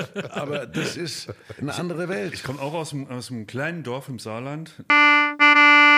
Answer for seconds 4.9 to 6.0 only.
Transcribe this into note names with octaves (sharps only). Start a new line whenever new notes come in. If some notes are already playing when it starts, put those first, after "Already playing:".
Already playing: D4
D4
D4